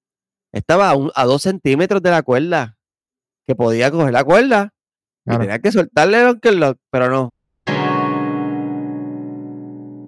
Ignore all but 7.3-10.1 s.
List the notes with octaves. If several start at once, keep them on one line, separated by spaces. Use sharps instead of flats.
B2 D3 F#3 G#3 C#4 A#4